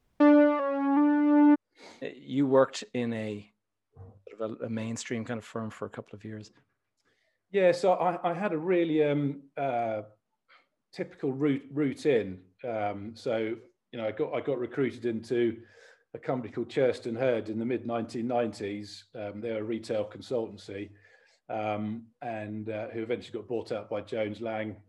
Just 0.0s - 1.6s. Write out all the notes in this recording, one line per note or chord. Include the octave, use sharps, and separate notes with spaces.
D4
C#4
D4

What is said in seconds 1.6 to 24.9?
Uh, you worked in a sort of a, a mainstream kind of firm for a couple of years. Yeah so i, I had a really um, uh, typical route route in. Um, so you know i got i got recruited into a company called Churston Heard in the mid 1990s um, they're a retail consultancy um, and uh, who eventually got bought out by Jones Lang.